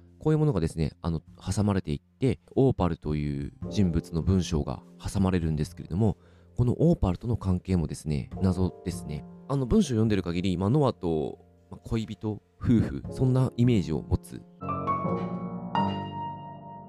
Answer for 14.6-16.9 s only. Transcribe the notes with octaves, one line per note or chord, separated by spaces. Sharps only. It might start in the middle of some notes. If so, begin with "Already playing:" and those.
Already playing: F#1 F#2 C#3 E6
D6
C#6
A#1 A#2 F#3
G1 G2 D3 G3 A#5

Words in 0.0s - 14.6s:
こういうものがですね、あの、挟まれていって、オーパルという人物の文章が挟まれるんですけれども、このオーパルとの関係もですね、謎ですね。あの文章を読んでる限り、まあ、ノアと、ま、恋人、夫婦、そんなイメージを持つ